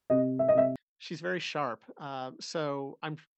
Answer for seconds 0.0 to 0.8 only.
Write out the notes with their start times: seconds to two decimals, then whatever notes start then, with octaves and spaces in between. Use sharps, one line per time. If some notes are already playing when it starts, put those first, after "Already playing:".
0.10 C3 D#5
0.39 E5
0.49 D#5
0.54 C3 E5